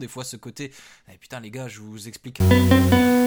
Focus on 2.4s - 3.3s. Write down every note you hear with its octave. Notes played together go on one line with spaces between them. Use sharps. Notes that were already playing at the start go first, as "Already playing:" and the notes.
Already playing: F#2
B3
C4
B3